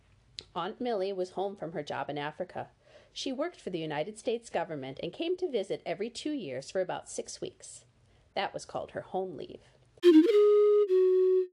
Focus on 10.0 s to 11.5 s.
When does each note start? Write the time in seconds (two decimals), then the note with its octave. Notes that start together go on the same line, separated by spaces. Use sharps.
10.03 F4
10.13 D#4
10.23 F4
10.27 A#4
10.32 G#4
10.88 F#4